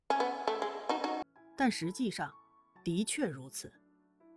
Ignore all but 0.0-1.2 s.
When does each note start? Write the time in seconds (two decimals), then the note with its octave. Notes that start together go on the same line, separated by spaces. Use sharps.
0.10 C#4
0.20 B3
0.48 A3
0.62 G#3
0.89 D#4 F#4
1.04 D#4 F#4